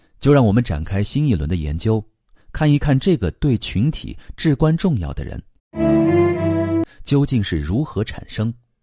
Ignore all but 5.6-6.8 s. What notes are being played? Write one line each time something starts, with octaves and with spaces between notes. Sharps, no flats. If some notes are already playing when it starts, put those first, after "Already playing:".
D2 D3 F3 E4
G2 E3 F4
G2 E3 E4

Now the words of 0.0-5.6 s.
就让我们展开新一轮的研究，看一看这个对群体至关重要的人